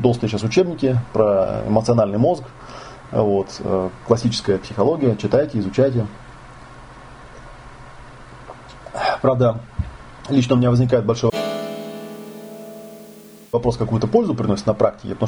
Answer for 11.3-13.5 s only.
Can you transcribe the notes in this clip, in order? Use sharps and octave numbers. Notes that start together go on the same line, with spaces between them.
E3 G#3 A3 C4 D4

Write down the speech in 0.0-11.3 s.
толстые сейчас учебники про эмоциональный мозг, вот, э, классическая психология, читайте, изучайте. Правда, лично у меня возникает большой